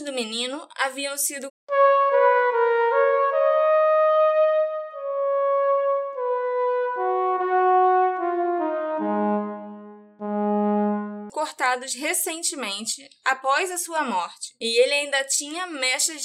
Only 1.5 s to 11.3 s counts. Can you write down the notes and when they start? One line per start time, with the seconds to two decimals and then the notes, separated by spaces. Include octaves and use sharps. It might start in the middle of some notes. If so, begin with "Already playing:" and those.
1.71 C#5
2.12 B4
2.52 A#4
2.92 C#5
3.33 D#5
4.95 C#5
6.17 B4
6.97 F#4
7.39 F#4
8.19 F4
8.59 D#4
9.00 G#3
10.21 G#3